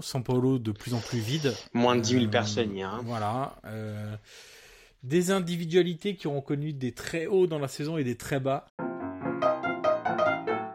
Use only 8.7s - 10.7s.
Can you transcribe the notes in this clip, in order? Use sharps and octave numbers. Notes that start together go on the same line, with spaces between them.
C3 F3
F#2
C#3 F3
C2 D#5
C3 F3 F5
A#1 D#5
A2 F3 F#5
D#5
A1 F5
A2 F#3 A4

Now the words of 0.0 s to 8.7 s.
San Paolo de plus en plus vide. Moins de 10 000 euh, personnes hier. Hein. Voilà. Euh, des individualités qui ont connu des très hauts dans la saison et des très bas.